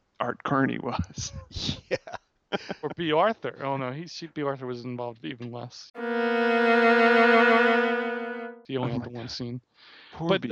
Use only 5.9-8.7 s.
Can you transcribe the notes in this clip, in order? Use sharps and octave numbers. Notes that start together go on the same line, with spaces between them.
A#3 B3